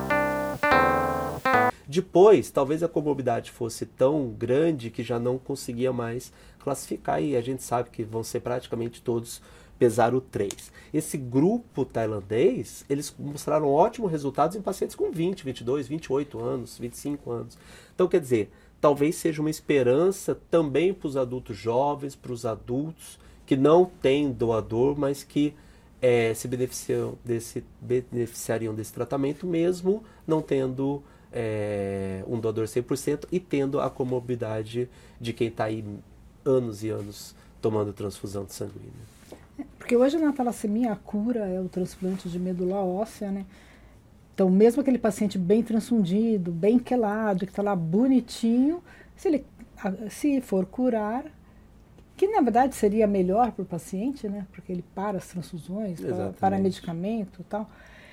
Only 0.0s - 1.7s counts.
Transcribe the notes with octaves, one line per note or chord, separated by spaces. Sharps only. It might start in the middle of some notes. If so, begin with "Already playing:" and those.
Already playing: C2 C3 G3
D4
D4
E2 D3 A3 C4
C4
A2 B3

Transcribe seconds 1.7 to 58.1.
Depois, talvez a comorbidade fosse tão grande que já não conseguia mais classificar, e a gente sabe que vão ser praticamente todos pesar o 3. Esse grupo tailandês, eles mostraram ótimos resultados em pacientes com 20, 22, 28 anos, 25 anos. Então, quer dizer, talvez seja uma esperança também para os adultos jovens, para os adultos que não têm doador, mas que é, se beneficiam desse, beneficiariam desse tratamento, mesmo não tendo é, um doador 100% e tendo a comorbidade de quem está aí anos e anos tomando transfusão sanguínea. Porque hoje na talassemia a cura é o transplante de medula óssea, né? Então, mesmo aquele paciente bem transfundido, bem quelado, que está lá bonitinho, se ele se for curar, que na verdade seria melhor para o paciente, né? Porque ele para as transfusões, para, para, medicamento e tal.